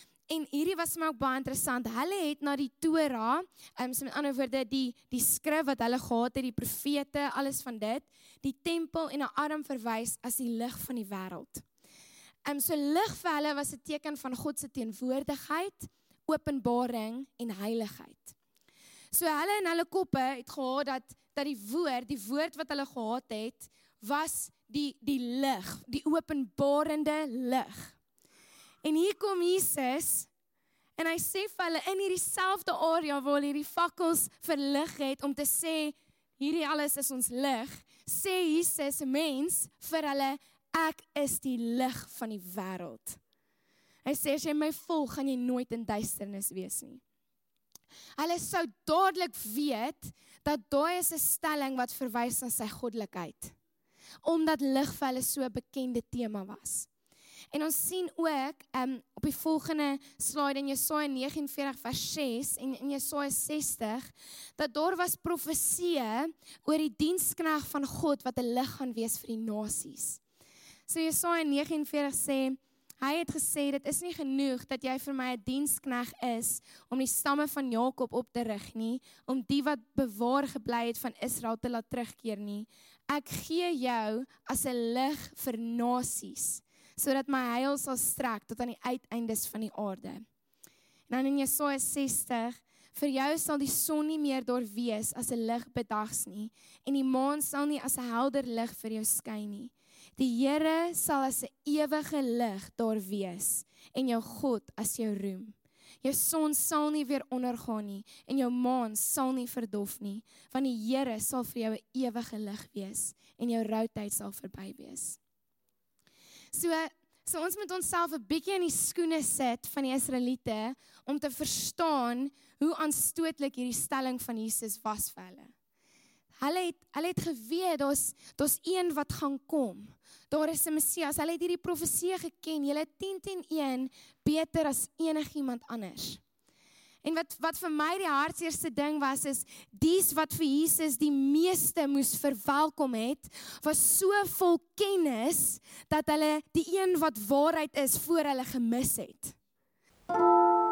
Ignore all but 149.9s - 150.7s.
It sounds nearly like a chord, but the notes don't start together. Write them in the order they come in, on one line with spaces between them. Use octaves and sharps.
F4 A4 E4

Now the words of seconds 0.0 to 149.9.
En hierdie was vir my ook baie interessant. Hulle het na die Torah, um, so met ander woorde die die skrif wat hulle gehad het, die profete, alles van dit, die tempel en 'n arm verwys as die lig van die wêreld. Ehm um, so lig vir hulle was 'n teken van God se teenwoordigheid, openbaring en heiligheid. So hulle in hulle koppe het gehad dat dat die woord, die woord wat hulle gehad het, was die die lig, die openbarende lig. En hier kom Jesus en hy sê vir hulle in hierdie selfde area waar hulle hierdie fakkels verlig het om te sê hierdie alles is ons lig, sê Jesus mens vir hulle ek is die lig van die wêreld. Hy sê as jy my volg, gaan jy nooit in duisternis wees nie. Hulle sou dadelik weet dat daai is 'n stelling wat verwys na sy goddelikheid. Omdat lig vir hulle so 'n bekende tema was. En ons sien ook um, op die volgende slide in Jesaja 49 vers 6 en in Jesaja 60 dat daar was profeseë oor die dienskneg van God wat 'n lig gaan wees vir die nasies. So Jesaja 49 sê hy het gesê dit is nie genoeg dat jy vir my 'n dienskneg is om die stamme van Jakob op te rig nie, om die wat bewaar gebly het van Israel te laat terugkeer nie. Ek gee jou as 'n lig vir nasies sodat my heil sal strek tot aan die uiteindes van die aarde. En dan in Jesaja 60 Vir jou sal die son nie meer daar wees as 'n lig bedags nie en die maan sal nie as 'n helder lig vir jou skyn nie. Die Here sal as 'n ewige lig daar wees en jou God as jou roem. Jou son sal nie weer ondergaan nie en jou maan sal nie verdof nie, want die Here sal vir jou 'n ewige lig wees en jou routyd sal verby wees. So so ons moet onsself 'n bietjie in die skoene sit van die Israeliete om te verstaan hoe aanstootlik hierdie stelling van Jesus was vir hulle. Hulle het hulle het geweet daar's daar's een wat gaan kom. Daar is 'n Messias. Hulle het hierdie profesie geken. Hulle 10 10 1 beter as enigiemand anders. En wat wat vir my die hartseerste ding was is dies wat vir Jesus die meeste moes verwelkom het was so vol kennis dat hulle die een wat waarheid is voor hulle gemis het